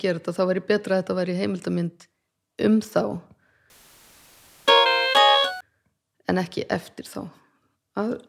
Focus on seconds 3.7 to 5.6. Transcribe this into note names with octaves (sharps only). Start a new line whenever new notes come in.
F4 A#4 C#5
C5
G#4 C#5 D#5
F#5